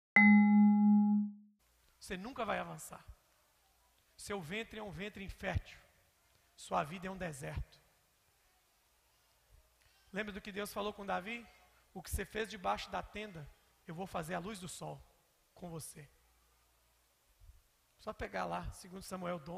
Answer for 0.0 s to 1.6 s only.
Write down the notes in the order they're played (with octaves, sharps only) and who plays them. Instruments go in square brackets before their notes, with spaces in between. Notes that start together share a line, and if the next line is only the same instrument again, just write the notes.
[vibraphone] G#3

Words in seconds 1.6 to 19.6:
Você nunca vai avançar. Seu ventre é um ventre infértil. Sua vida é um deserto. Lembra do que Deus falou com Davi? O que você fez debaixo da tenda, eu vou fazer a luz do sol com você. Só pegar lá, 2 Samuel